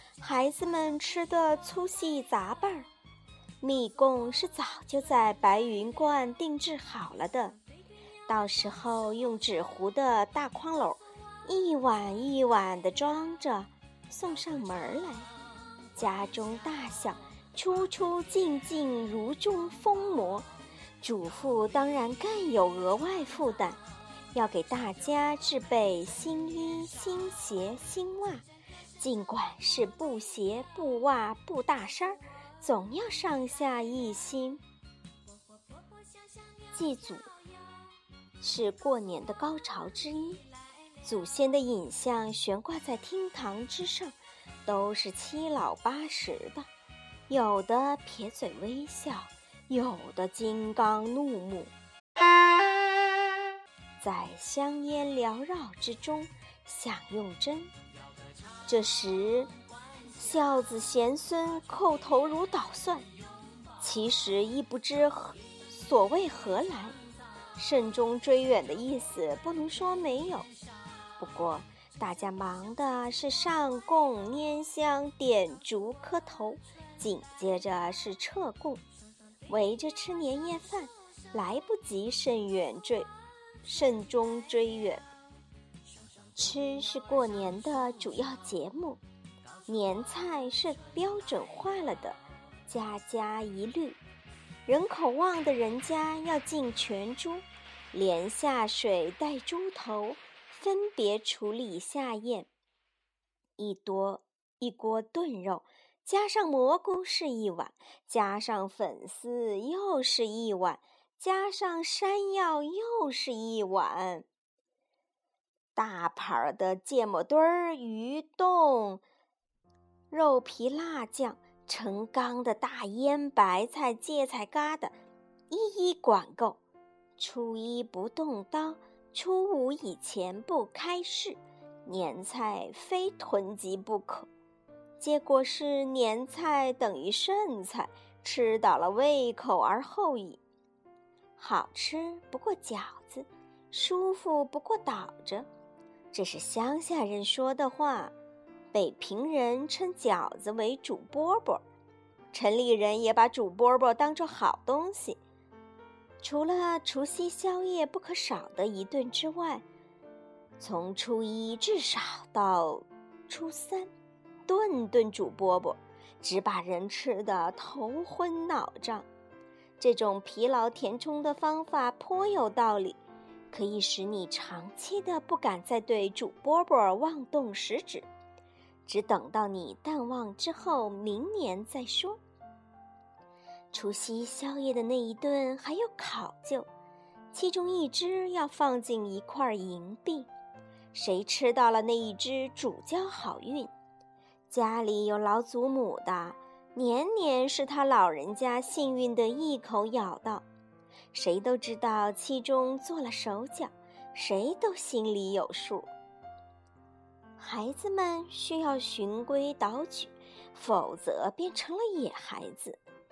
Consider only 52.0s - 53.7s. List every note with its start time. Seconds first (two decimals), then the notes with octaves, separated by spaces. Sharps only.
52.17 F4
52.59 G4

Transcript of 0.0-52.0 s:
孩子们吃的粗细杂拌儿。蜜供是早就在白云观定制好了的，到时候用纸糊的大筐篓，一碗一碗的装着，送上门来。家中大小，出出进进如中疯魔。主妇当然更有额外负担，要给大家置备新衣、新鞋、新袜。尽管是布鞋、布袜、布大衫儿，总要上下一心。祭祖是过年的高潮之一，祖先的影像悬挂在厅堂之上。都是七老八十的，有的撇嘴微笑，有的金刚怒目，